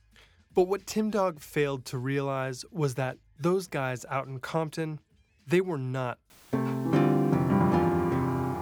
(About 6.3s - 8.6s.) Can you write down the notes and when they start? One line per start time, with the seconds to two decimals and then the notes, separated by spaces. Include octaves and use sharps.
6.53 C3 A3
6.85 E3
6.93 D3 G3 C4 F4
7.32 F2 C3
7.50 G2
7.61 F2
7.72 E2 G3 C4 F4
8.12 C3